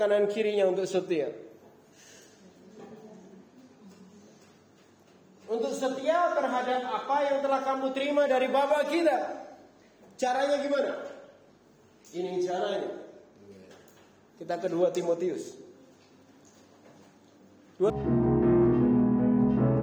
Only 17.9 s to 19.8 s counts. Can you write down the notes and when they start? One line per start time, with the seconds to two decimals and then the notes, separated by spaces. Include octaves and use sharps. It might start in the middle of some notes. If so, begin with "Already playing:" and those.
Already playing: C#2
18.04 C3 F3 A#3 D#4
18.23 C#2
18.42 C3 F3 A#3 D#4
18.61 B2
18.80 G#3 B3
18.99 B2
19.18 G#3 B3
19.37 C#2
19.57 C3 E3 A3 C#4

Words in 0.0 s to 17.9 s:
kanan kirinya untuk setia. Untuk setia terhadap apa yang telah kamu terima dari Bapak kita. Caranya gimana? Ini caranya. Kita kedua Timotius. 2